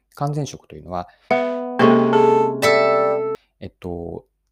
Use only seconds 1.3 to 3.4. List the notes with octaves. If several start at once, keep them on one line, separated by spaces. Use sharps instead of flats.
B3 E5
C3 G#3 A#3 C#4 A4
G#4 A4
G3 A4 E5 A5